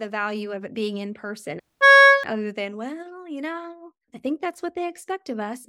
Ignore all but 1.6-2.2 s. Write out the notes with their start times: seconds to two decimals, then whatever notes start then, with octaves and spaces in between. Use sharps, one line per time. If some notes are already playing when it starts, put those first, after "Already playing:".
1.82 C#5